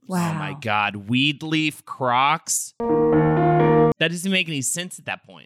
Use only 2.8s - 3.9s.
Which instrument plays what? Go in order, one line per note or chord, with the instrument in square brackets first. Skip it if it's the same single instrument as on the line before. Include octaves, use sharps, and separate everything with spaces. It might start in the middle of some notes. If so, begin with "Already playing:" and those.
Already playing: [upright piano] A#3
D#3
D#2
F4
A#3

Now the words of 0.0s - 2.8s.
wow. Oh my god, weed leaf Crocs.